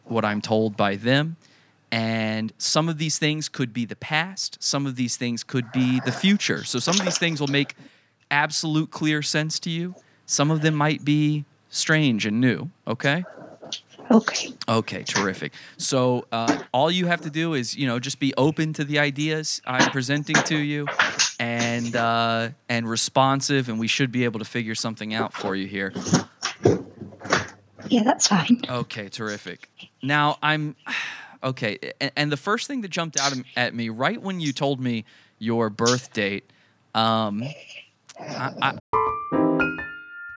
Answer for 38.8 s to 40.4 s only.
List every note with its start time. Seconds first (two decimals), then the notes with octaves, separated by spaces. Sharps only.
38.93 A4 B5 C6 D6
39.07 D6
39.31 D#3 E3 C4 D#4 E4 G4
39.60 F6 D#7
39.78 A6